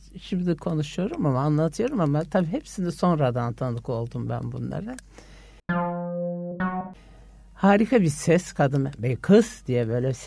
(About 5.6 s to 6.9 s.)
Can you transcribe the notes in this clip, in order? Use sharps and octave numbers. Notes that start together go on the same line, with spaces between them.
F3
F#3